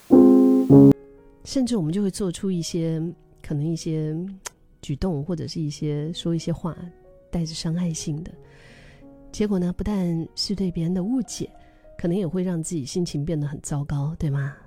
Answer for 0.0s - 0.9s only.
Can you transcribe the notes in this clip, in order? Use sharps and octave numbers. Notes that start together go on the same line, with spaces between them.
G#3 C4 F4
C#3 G#3 C#4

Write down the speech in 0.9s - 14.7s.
甚至我们就会做出一些可能一些举动，或者是一些说一些话带着伤害性的，结果呢，不但是对别人的误解，可能也会让自己心情变得很糟糕，对吗？